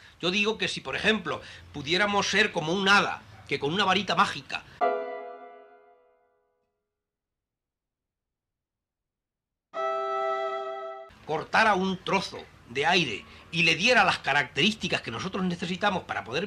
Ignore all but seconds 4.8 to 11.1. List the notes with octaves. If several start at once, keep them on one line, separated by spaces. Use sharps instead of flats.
G#4 B4 E5 F5 D6
G4 E5